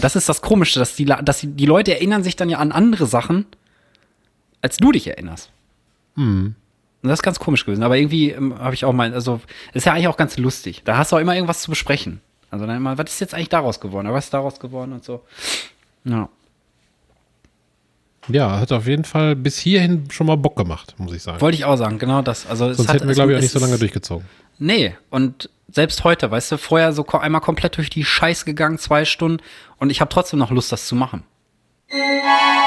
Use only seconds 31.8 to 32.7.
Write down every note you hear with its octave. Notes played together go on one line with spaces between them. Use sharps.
C#4 B6 C7
E5 F#5 G#5 A5 B5 C#6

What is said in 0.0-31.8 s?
Das ist das Komische, dass die, dass die, Leute erinnern sich dann ja an andere Sachen, als du dich erinnerst. Und das ist ganz komisch gewesen. Aber irgendwie ähm, habe ich auch mal, also, ist ja eigentlich auch ganz lustig. Da hast du auch immer irgendwas zu besprechen. Also dann immer, was ist jetzt eigentlich daraus geworden? Was ist daraus geworden und so. Ja. Ja, hat auf jeden Fall bis hierhin schon mal Bock gemacht, muss ich sagen. Wollte ich auch sagen, genau das. Also, es Sonst hat, hätten wir, glaube ich, auch nicht so lange durchgezogen. Nee, und selbst heute, weißt du, vorher so einmal komplett durch die Scheiß gegangen, zwei Stunden, und ich habe trotzdem noch Lust, das zu machen.